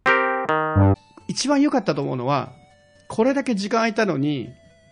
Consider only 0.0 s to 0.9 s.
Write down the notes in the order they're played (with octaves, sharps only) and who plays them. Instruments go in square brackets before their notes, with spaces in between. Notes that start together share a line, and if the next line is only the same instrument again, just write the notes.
[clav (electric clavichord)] C4 G4 A#4
D#3
[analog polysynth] G2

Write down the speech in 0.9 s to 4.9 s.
一番良かったと思うのは、これだけ時間空いたのに、